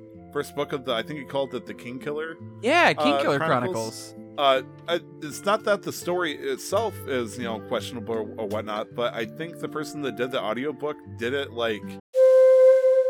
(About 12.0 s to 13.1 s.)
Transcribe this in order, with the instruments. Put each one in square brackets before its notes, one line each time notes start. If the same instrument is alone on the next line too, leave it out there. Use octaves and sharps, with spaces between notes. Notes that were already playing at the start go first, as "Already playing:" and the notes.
[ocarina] C5